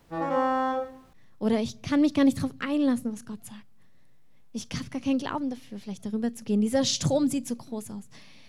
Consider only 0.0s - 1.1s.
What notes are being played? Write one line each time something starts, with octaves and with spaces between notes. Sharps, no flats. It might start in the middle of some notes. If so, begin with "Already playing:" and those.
E3
C#4
C4